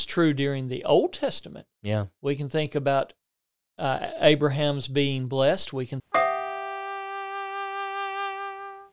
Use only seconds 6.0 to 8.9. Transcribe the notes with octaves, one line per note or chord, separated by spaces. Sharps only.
G4 E5 F#5 D#6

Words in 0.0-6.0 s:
true during the Old Testament. Yeah. We can think about uh, Abraham's being blessed. We can